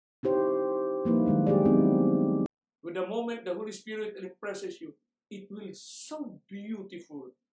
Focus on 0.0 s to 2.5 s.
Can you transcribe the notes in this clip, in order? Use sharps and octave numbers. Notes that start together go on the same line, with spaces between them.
D#4 E4 G4 C5 C#5
F3 G3 A#3 D#4 E4 B4
D#3 F#3 G#3 D4
G3 G4 G#4 D5
F#3 B3 C4 D#4 E4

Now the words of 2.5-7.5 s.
With the moment the Holy Spirit impresses you, it will be so beautiful